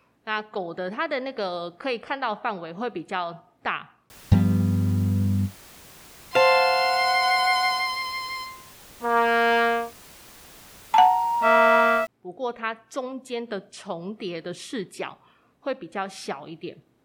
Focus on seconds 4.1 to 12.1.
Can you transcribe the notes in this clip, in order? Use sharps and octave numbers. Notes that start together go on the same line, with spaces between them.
G2 F3 G3 B3
C5 F5 F#5 A5 C6
A#3
F#5 A5 A#5
A#3 E5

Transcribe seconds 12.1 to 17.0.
不过它中间的重叠的视角会比较小一点。